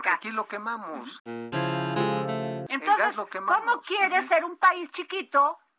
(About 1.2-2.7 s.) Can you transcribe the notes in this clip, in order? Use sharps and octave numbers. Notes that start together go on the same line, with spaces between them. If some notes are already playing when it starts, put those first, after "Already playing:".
A#2
C#3 F3 E4 C5
F3 G#3 G4 A4
A3